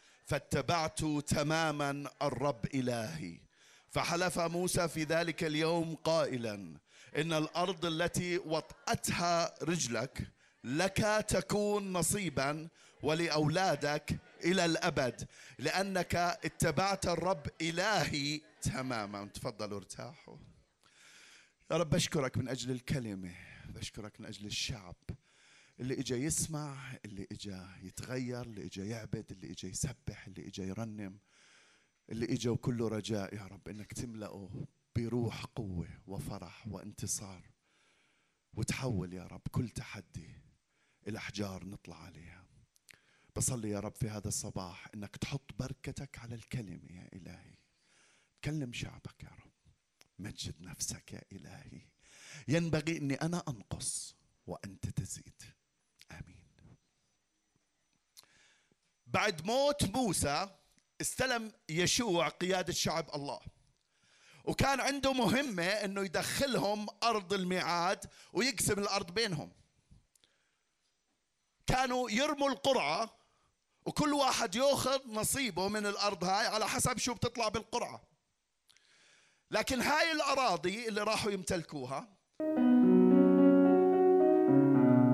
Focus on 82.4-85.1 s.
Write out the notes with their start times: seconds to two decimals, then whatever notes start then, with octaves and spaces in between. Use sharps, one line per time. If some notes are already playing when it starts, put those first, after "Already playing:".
Already playing: D#4
82.57 B3
82.83 F#3
83.11 C#4
83.38 C#4
83.65 F#4
83.93 F#4
84.20 D#4
84.48 C#3
84.74 B2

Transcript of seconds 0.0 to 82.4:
فاتبعت تماما الرب إلهي. فحلف موسى في ذلك اليوم قائلا إن الأرض التي وطأتها رجلك لك تكون نصيبا ولأولادك إلى الأبد لأنك اتبعت الرب إلهي تماما. تفضلوا ارتاحوا. يا رب بشكرك من أجل الكلمة بشكرك من أجل الشعب. اللي اجى يسمع اللي اجى يتغير اللي اجى يعبد اللي اجى يسبح اللي اجى يرنم اللي اجى وكله رجاء يا رب إنك تملأه بروح قوة وفرح وانتصار. وتحول يا رب كل تحدي إلى أحجار نطلع عليها. بصلي يا رب في هذا الصباح إنك تحط بركتك على الكلمة يا إلهي. كلم شعبك يا رب. مجد نفسك يا إلهي. ينبغي أني أنا أنقص وأنت تزيد. آمين. بعد موت موسى استلم يشوع قيادة شعب الله. وكان عنده مهمة إنه يدخلهم أرض الميعاد ويقسم الأرض بينهم. كانوا يرموا القرعة وكل واحد يأخذ نصيبه من الأرض هاي على حسب شو بتطلع بالقرعة. لكن هاي الأراضي اللي راحوا يمتلكوها